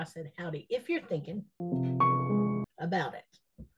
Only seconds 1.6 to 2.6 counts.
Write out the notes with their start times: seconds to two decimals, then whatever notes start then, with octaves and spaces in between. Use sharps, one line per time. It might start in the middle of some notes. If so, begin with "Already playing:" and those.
Already playing: F3
1.72 C3
2.00 C3 C#6
2.29 G#3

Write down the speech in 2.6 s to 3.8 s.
about it.